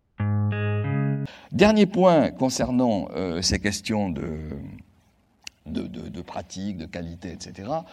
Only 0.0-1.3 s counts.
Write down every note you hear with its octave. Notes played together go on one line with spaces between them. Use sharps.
G#2
G#3
C#3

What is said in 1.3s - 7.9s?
Dernier point concernant euh, ces questions de, pratique, de qualité, etc.